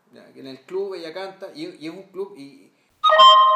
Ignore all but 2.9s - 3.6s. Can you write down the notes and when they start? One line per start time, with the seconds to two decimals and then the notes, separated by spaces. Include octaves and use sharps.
3.04 D#6
3.11 D#5
3.17 C6